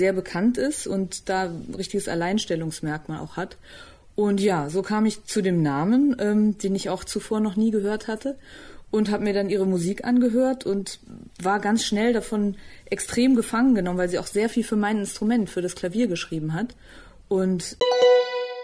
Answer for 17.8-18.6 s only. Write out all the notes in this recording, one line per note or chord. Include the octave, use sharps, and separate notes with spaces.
B4
F#5
B4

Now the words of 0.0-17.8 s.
sehr bekannt ist und da ein richtiges Alleinstellungsmerkmal auch hat. Und ja, so kam ich zu dem Namen, ähm, den ich auch zuvor noch nie gehört hatte und habe mir dann ihre Musik angehört und war ganz schnell davon extrem gefangen genommen, weil sie auch sehr viel für mein Instrument, für das Klavier geschrieben hat. Und